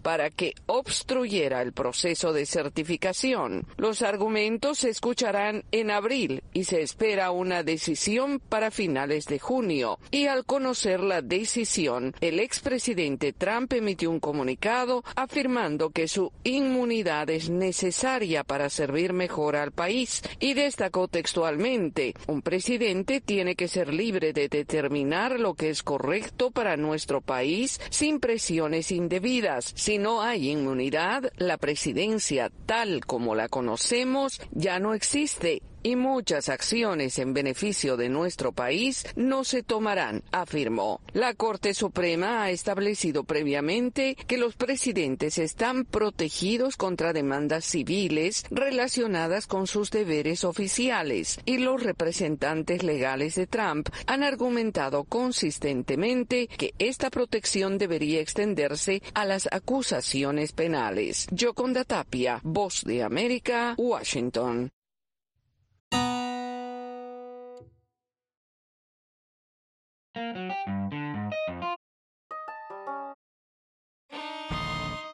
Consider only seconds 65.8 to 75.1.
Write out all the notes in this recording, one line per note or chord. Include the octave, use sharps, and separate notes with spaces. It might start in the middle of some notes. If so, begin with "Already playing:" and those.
B3 A#5
A#3
F#3
G4
G2
D3
G#2
D#5
F2
F4
D#5
A5
G3
C#4
D4 D#4
D#1 A#1 D3 D#5 C6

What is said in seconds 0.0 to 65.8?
para que obstruyera el proceso de certificación. Los argumentos se escucharán en abril y se espera una decisión para finales de junio. Y al conocer la decisión, el expresidente Trump emitió un comunicado afirmando que su inmunidad es necesaria para servir mejor al país y destacó textualmente, un presidente tiene que ser libre de determinar lo que es correcto para nuestro país sin presiones indebidas. Si no hay inmunidad, la presidencia tal como la conocemos ya no existe y muchas acciones en beneficio de nuestro país no se tomarán, afirmó. La Corte Suprema ha establecido previamente que los presidentes están protegidos contra demandas civiles relacionadas con sus deberes oficiales y los representantes legales de Trump han argumentado consistentemente que esta protección debería extenderse a las acusaciones penales. Yoconda Tapia, Voz de América, Washington.